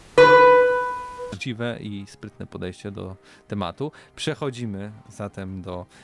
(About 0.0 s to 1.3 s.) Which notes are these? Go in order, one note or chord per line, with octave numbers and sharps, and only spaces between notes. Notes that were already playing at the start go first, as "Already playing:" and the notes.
B4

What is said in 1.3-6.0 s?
uczciwe i sprytne podejście do tematu. Przechodzimy zatem do